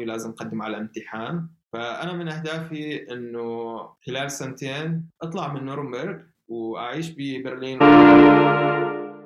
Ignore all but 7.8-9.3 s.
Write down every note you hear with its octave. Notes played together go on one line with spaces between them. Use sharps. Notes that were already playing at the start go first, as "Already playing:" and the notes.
Already playing: D3 G#3 D4 F4 A#4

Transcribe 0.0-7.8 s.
ولازم أقدم على امتحان. فأنا من أهدافي أنه خلال سنتين أطلع من نورنبرغ وأعيش ببرلين